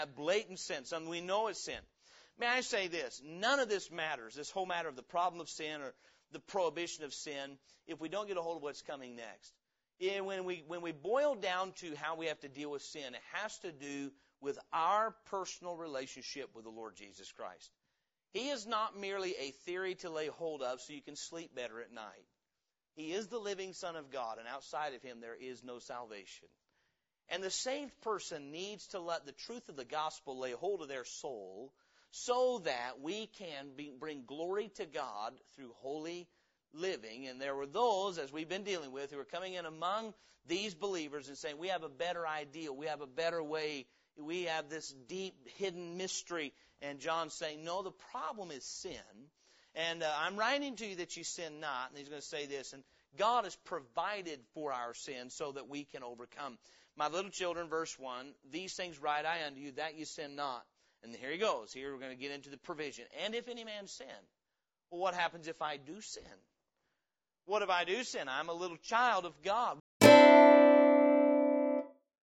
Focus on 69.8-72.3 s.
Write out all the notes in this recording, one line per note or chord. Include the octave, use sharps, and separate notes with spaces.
C4 D4 E4